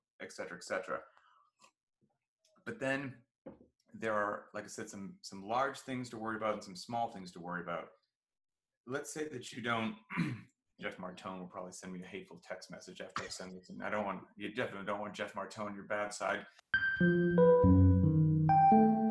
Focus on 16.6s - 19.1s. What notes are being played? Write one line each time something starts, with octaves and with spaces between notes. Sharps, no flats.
G6
F3
B4
F#2
D#3
G5
A3